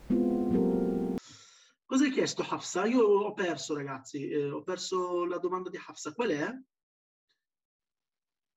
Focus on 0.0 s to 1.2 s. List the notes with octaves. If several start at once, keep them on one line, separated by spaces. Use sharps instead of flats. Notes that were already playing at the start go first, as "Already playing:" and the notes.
G#3 B3 C4 E4 F4
F#3 A#3 C4 G4 A4 A#4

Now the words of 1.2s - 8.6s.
Cosa hai chiesto Hafsa? Io ho perso, ragazzi. Eh, ho perso la domanda di Hafsa. Qual è?